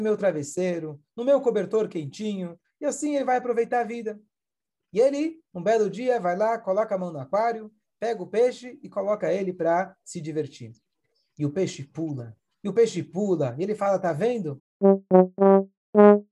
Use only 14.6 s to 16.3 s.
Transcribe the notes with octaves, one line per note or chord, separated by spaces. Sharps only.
G3
F#3
G3
G#3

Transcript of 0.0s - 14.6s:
no meu travesseiro, no meu cobertor quentinho, e assim ele vai aproveitar a vida. E ele, um belo dia, vai lá, coloca a mão no aquário, pega o peixe e coloca ele para se divertir. E o peixe pula, e o peixe pula, e ele fala: Tá vendo?